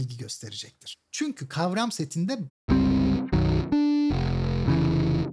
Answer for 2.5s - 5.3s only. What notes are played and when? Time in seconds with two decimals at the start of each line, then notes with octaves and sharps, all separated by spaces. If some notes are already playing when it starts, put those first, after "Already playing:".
2.69 G1 C#2 G3 C4
3.33 B1 F#2 D#3 F#3
3.72 D4
4.10 F1
4.66 F1 C#3 E3